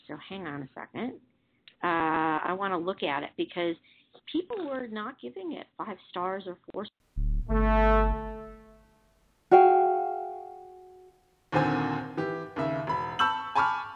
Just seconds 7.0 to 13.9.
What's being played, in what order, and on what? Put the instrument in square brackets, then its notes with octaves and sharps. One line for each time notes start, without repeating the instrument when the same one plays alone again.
[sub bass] D1
[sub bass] G1 [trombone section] A3
[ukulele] F#4 G#4 F5 G5
[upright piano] D#2 A#2 D3 C4 C5 G#5
E3 G4
D#2 C#3 E5
E1 B5
A5 B5 C#6 E6 G6 F#7
G#5 A5 B5 C#6 D6 F6